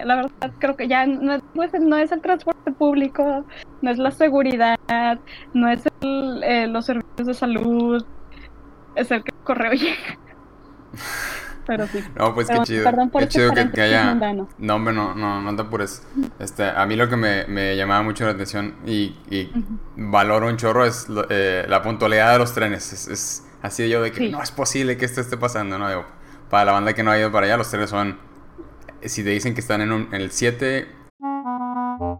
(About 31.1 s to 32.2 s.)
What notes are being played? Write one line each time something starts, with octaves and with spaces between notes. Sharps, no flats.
C#4
B3
B3
B3
F2